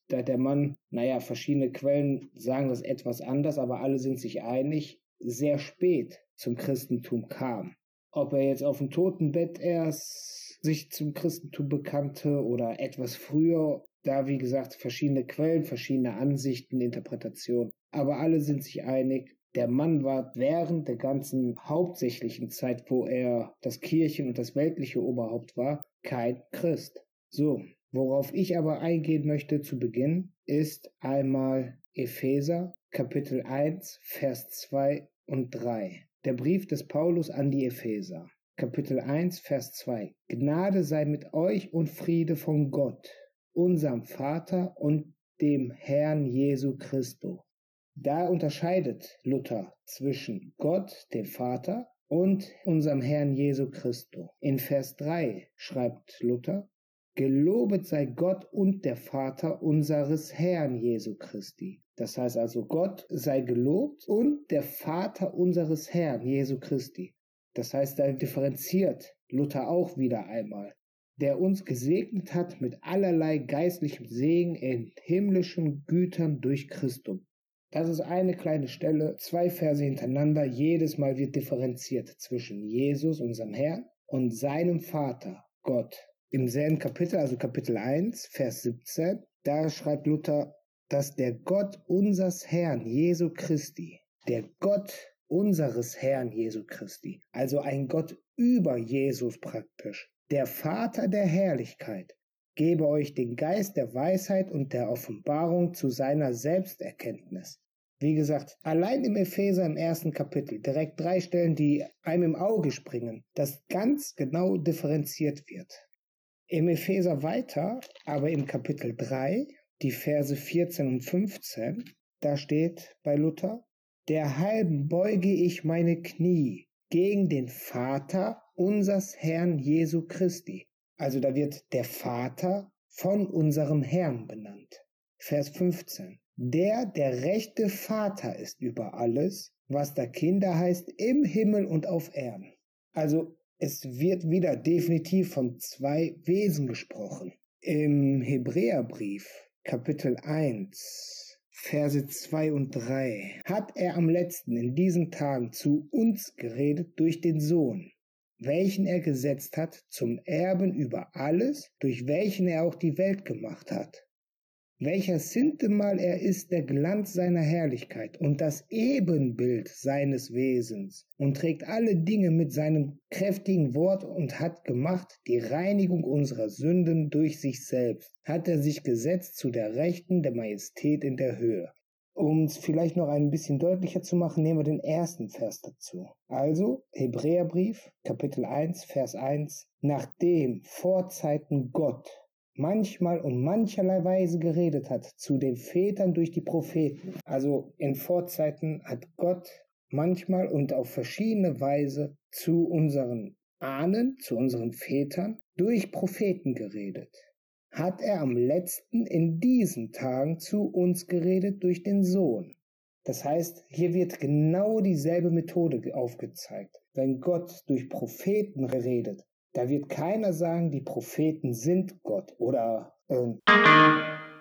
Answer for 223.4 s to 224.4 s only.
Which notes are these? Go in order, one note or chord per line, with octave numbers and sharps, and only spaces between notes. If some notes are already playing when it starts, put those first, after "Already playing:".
G#3 A#3
D#3 D4